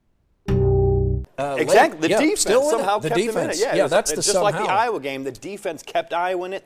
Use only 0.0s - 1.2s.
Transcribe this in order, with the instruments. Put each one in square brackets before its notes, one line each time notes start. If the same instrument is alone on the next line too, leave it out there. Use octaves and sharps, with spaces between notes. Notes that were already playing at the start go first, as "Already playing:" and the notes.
[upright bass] B1 F#2 [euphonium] G4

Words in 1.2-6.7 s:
Uh, late- Exactly. The yeah, defense still somehow the kept defense. them in it. Yeah, yeah it's- that's the just like the. Iowa game. The defense kept Iowa in it.